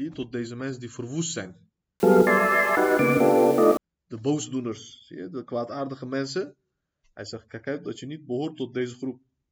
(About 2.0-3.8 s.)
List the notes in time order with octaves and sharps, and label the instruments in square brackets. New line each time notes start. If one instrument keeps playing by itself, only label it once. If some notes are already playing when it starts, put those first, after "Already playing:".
[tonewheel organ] F#3 G3 B3 G#4 A4 F5
D5 E5 G#5 A5 C6
D#4 F#4 G4 B4 F#5
C#3 A#3 B3 D6
B3 D4 F4 G4 A4
A3 D#4 F4 D5 D#5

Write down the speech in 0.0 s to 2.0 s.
je, tot deze mensen die verwoest zijn